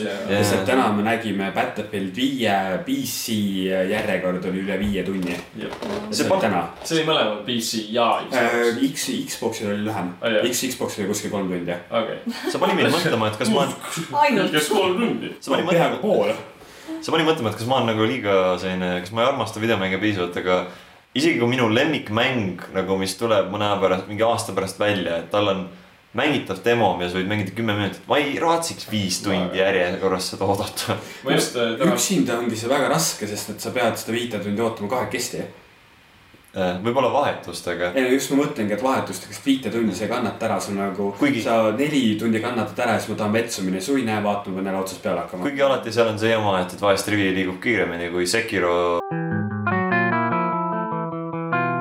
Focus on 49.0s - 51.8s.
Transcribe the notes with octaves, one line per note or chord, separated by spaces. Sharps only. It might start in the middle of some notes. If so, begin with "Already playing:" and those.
Already playing: G4
E3
G#2
G#2
F4
F#3 F#4
A#2 F4
A#3 E4
F3 E4
F3
A3
E3
E3
E3
B2 F4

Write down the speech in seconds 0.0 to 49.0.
Sest et täna me nägime Battlefield viie PC järjekord oli üle viie tunni. See oli täna see oli mõlemal PC ja äh,. Xbox. X, Xboxil oli lühem jah. X, Xboxil oli kuskil kolm tundi. okei, see pani mind mõtlema, et kas ma ainult. kes kolm tundi. see pani peaaegu mõtlema, pool. See pani mõtlema, et kas ma olen nagu liiga selline, kas ma ei armasta videomänge piisavalt, aga isegi kui minu lemmikmäng nagu, mis tuleb mõne aja pärast, mingi aasta pärast välja, et tal on mängitav demo, mida sa võid mängida kümme minutit, ma ei raatsiks viis tundi järjekorras seda oodata. äh, üksinda ongi see väga raske, sest et sa pead seda viite tundi ootama kahekesti. Äh, võib-olla vahetustega. ei no just ma mõtlengi, et vahetustega, sest viite tundi sa ei kannata ära, sul nagu Kuigi- sa neli tundi kannatad ära ja siis ma tahan vetsu minna, su ei näe vaatama, pean jälle otsast peale hakkama. kuigi alati seal on see jama, et, et vahest rivi liigub kiiremini kui Sekiro